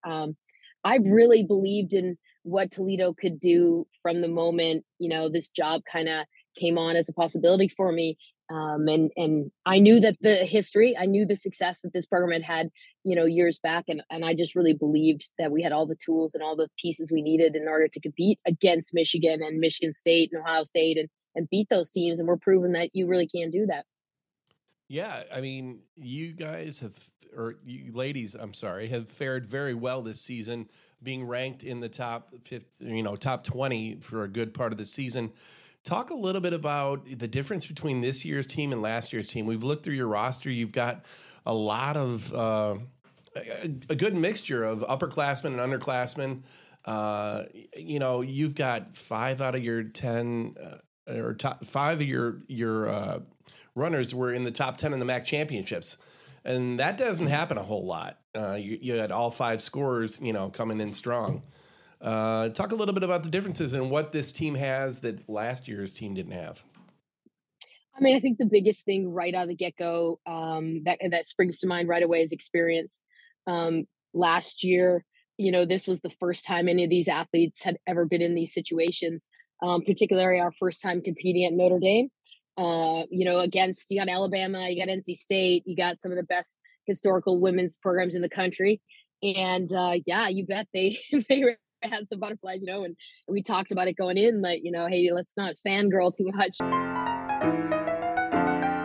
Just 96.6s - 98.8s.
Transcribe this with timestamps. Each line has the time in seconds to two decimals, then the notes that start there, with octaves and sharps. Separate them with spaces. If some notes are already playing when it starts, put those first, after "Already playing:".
Already playing: F2 C3 F3
96.72 C6
96.96 B5
97.06 A#5
97.29 G#5
97.41 G#2 E3 D#5
97.72 D#5
97.87 E5
98.02 F5
98.17 F#5
98.32 F2 D3 F3 F5
98.47 F#5
98.62 G5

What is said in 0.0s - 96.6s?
Um, I really believed in what Toledo could do from the moment, you know, this job kind of came on as a possibility for me. Um, and and I knew that the history, I knew the success that this program had had, you know, years back, and and I just really believed that we had all the tools and all the pieces we needed in order to compete against Michigan and Michigan State and Ohio State and and beat those teams, and we're proving that you really can do that. Yeah, I mean, you guys have, or you ladies, I'm sorry, have fared very well this season, being ranked in the top 50, you know, top 20 for a good part of the season. Talk a little bit about the difference between this year's team and last year's team. We've looked through your roster. You've got a lot of uh, a, a good mixture of upperclassmen and underclassmen. Uh, you know, you've got five out of your ten, uh, or top, five of your your uh, runners were in the top ten in the MAC championships, and that doesn't happen a whole lot. Uh, you, you had all five scorers, you know, coming in strong. Uh, talk a little bit about the differences and what this team has that last year's team didn't have. I mean, I think the biggest thing right out of the get go um, that that springs to mind right away is experience. Um, last year, you know, this was the first time any of these athletes had ever been in these situations. Um, particularly our first time competing at Notre Dame. Uh, you know, against you got Alabama, you got NC State, you got some of the best historical women's programs in the country, and uh, yeah, you bet they they had some butterflies, you know, and we talked about it going in, like, you know, hey, let's not fangirl too much,